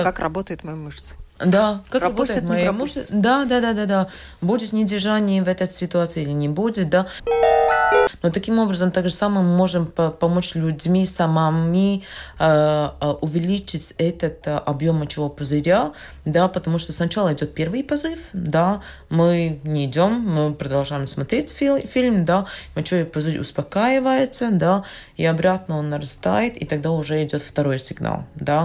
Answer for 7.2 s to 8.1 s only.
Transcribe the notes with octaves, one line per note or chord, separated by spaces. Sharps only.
A#4 G5
D#5 E5 F#5
A5 E6 F#6 B6
G#4 B4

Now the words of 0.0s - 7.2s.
как работают мои мышцы. Да, как работает моя муж. Да, да, да, да, да. Будет недержание в этой ситуации или не будет, да.